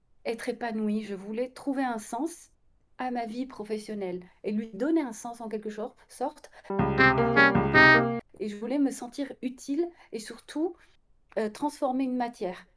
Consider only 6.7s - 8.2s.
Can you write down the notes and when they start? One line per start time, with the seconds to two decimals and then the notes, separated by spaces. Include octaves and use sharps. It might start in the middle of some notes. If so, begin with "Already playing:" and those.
Already playing: G3
6.79 C#2
6.98 C3 C4
7.18 A#3
7.36 G3 C#4
7.55 C#2
7.74 C3 D#4
7.94 A#3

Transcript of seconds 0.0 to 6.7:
être épanouie, je voulais trouver un sens à ma vie professionnelle et lui donner un sens en quelque sorte,